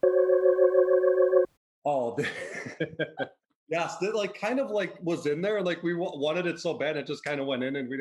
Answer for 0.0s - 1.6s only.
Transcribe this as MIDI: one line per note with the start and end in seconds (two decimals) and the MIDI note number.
0.03 1.45 66
0.03 1.45 72
0.03 1.45 73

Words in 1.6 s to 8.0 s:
oh, the yes, that like kind of like was in there. Like we w- wanted it so bad, it just kind of went in, and we'd